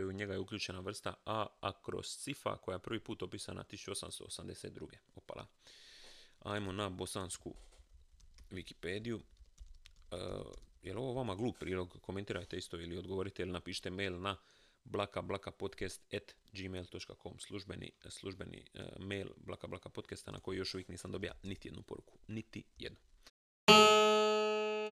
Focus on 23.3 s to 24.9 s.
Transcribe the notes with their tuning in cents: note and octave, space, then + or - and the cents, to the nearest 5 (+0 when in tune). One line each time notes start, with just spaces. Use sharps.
G#3 +45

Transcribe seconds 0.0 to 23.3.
i u njega je uključena vrsta A. acroscifa, koja je prvi put opisana 1882. Opala. Ajmo na bosansku Wikipediju. Uh, je li ovo vama glup prilog? Komentirajte isto ili odgovorite ili napišite mail na blaka gmail.com službeni, službeni uh, mail blaka blaka podcasta na koji još uvijek nisam dobio niti jednu poruku. Niti jednu.